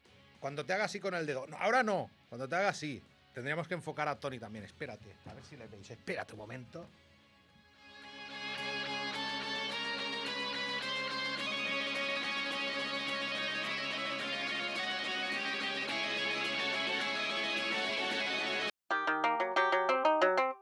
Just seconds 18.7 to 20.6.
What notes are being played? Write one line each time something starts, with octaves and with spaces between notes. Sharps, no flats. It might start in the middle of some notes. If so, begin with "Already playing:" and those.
D#3 G4
D#3
A#3
F#3
F#3 G4
F#3
C4
D#4
F#3
C4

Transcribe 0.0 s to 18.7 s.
Cuando te haga así con el dedo. ahora no, cuando te haga así. Tendríamos que enfocar a Tony también. Espérate, a ver si le veis. Espérate un momento.